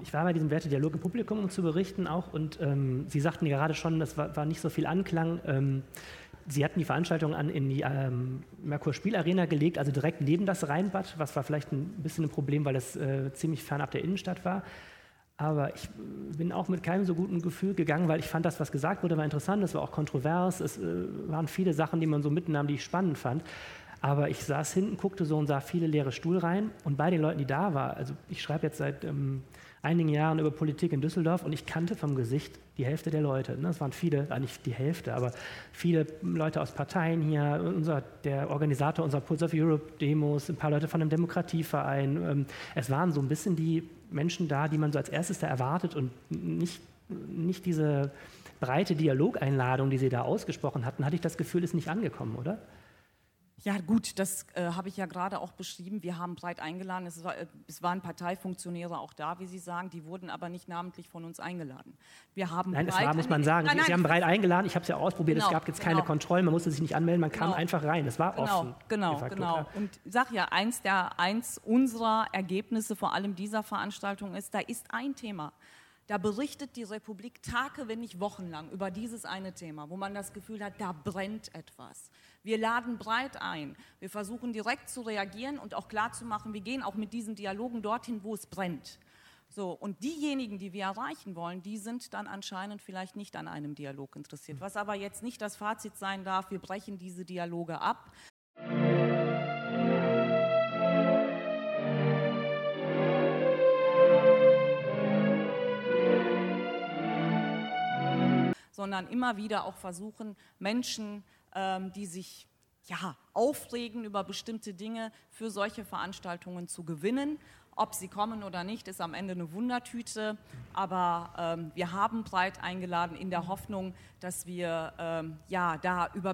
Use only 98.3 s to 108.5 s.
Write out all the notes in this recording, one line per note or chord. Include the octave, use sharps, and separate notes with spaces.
D3 F3 A#3 D4 F4 E5
F5
C3 F3 A#3 E5
F3 A3 C#4
D#5
D3 G3 A#3 D5
D#3 G3 B3 D4 F4 C#5
C5
D3 F3 A3 D4
C3 D#3 G#3 C#5
B4
F#3 A#3 D4 F4 B4
F5
E3 A3 D4 F#5
F#5
C#3 F#3 B3 E4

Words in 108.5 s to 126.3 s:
sondern immer wieder auch versuchen, Menschen, ähm, die sich ja, aufregen über bestimmte Dinge für solche Veranstaltungen zu gewinnen ob sie kommen oder nicht, ist am Ende eine Wundertüte. Aber ähm, wir haben breit eingeladen in der Hoffnung, dass wir ähm, ja, da über